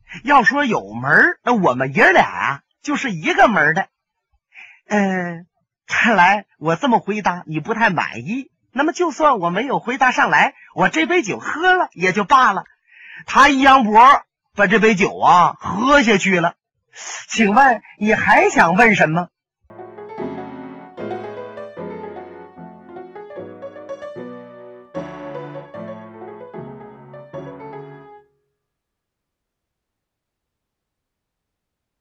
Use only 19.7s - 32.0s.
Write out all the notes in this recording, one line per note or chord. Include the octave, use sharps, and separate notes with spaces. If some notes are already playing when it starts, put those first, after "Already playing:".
Already playing: A2 F3 G#3
F#4
G#4
A4
F2 C#3 F#3 A3 G#4
F#4
A2 G#3 B3 F4
F#4
G#4
B4
D5
F#2 F3 G#3 B3 B4
A4
G#4
F#4
F2 F3 A3
F4
F#4
G#4
D5
G#2 F#3 B3 C#5
C#5
D5
C#5
D5
B2 F#3 B3
D2 D3 F3 C#5
B4
C#5
A2 F3 A3 D5
C#5
A4
F#4
G#4
B4
C#2 B2 F#3 A3 G#4
G#4
G#4
D5
D2 C#3 F#3 C#5
B4
A4
G#4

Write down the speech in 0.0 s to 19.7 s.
要说有门那我们爷俩就是一个门的。嗯。看来我这么回答你不太满意，那么就算我没有回答上来，我这杯酒喝了也就罢了。他一扬脖，把这杯酒啊喝下去了。请问你还想问什么？